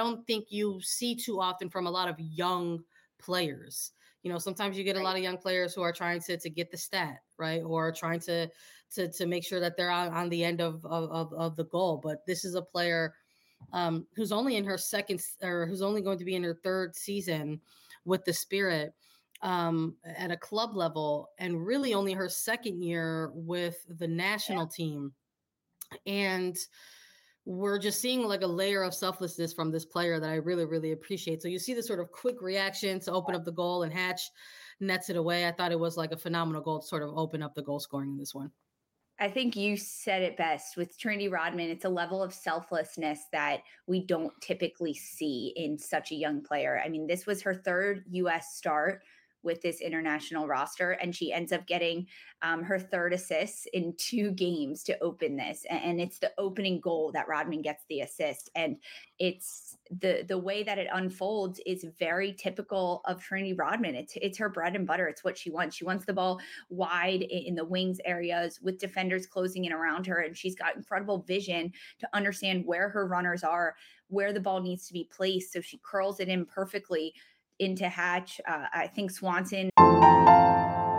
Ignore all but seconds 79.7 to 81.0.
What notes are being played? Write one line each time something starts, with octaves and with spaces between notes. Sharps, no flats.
F2 E3 A3 C4 A5 C6
G5 A#5
F5 A5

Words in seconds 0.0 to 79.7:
don't think you see too often from a lot of young players. You know, sometimes you get a lot of young players who are trying to to get the stat right, or trying to to to make sure that they're on, on the end of, of of the goal. But this is a player um, who's only in her second or who's only going to be in her third season with the Spirit um, at a club level, and really only her second year with the national yeah. team, and we're just seeing like a layer of selflessness from this player that I really, really appreciate. So you see the sort of quick reaction to open up the goal and Hatch nets it away. I thought it was like a phenomenal goal to sort of open up the goal scoring in this one. I think you said it best with Trinity Rodman. It's a level of selflessness that we don't typically see in such a young player. I mean, this was her third US start with this international roster. And she ends up getting um, her third assist in two games to open this. And it's the opening goal that Rodman gets the assist. And it's the the way that it unfolds is very typical of Trinity Rodman. It's it's her bread and butter. It's what she wants. She wants the ball wide in the wings areas with defenders closing in around her. And she's got incredible vision to understand where her runners are, where the ball needs to be placed. So she curls it in perfectly into Hatch. Uh, I think Swanson